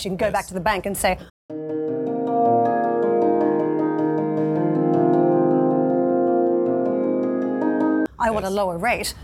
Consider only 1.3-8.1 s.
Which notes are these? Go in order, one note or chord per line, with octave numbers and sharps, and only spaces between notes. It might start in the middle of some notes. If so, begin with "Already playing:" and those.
D#3
D#3
C3
A#3
A#3
A#2
G#4
A#3
G#3
D#4
D#3
G#3
D#4
D#3
G#3
D#3
F3
C4
C3
C4
G#4
C4
F4
F4
A#3
A#3
F3
C3
G#3
D#4
G#4
G#4
D#4
D#4